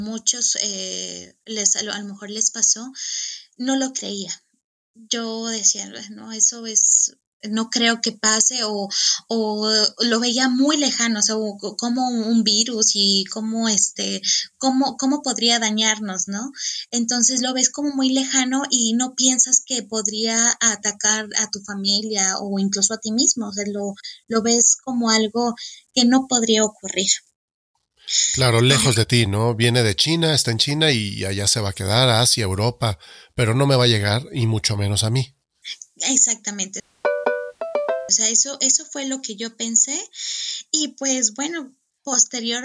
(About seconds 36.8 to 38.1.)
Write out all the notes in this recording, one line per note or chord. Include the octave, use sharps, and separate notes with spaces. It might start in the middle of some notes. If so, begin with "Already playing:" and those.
B4 D5
B4 D5
E5
D5
C5 E5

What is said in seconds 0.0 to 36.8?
muchos eh, les, a lo mejor les pasó, no lo creía. Yo decía, no, eso es no creo que pase o, o lo veía muy lejano, o sea, como un virus y cómo este, cómo, cómo podría dañarnos, ¿no? Entonces lo ves como muy lejano y no piensas que podría atacar a tu familia o incluso a ti mismo, o sea, lo, lo ves como algo que no podría ocurrir. Claro, lejos de ti, ¿no? Viene de China, está en China y allá se va a quedar, Asia, Europa, pero no me va a llegar y mucho menos a mí. Exactamente,